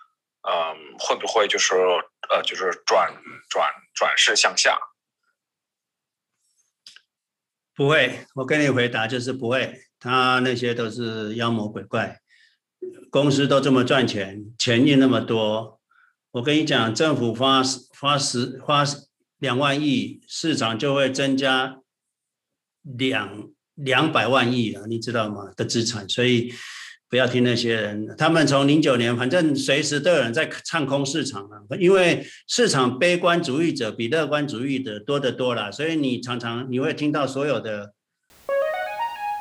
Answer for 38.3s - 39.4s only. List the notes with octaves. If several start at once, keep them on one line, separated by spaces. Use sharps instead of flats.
C#5
D#5
F#5
G#5
A#5
G#5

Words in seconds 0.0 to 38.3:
嗯，会不会就是呃就是转转转势向下？不会，我跟你回答就是不会，他那些都是妖魔鬼怪，公司都这么赚钱，钱印那么多，我跟你讲，政府发发十发。两万亿，市场就会增加两两百万亿了，你知道吗？的资产，所以不要听那些人，他们从零九年，反正随时都有人在唱空市场啊，因为市场悲观主义者比乐观主义者多得多了，所以你常常你会听到所有的，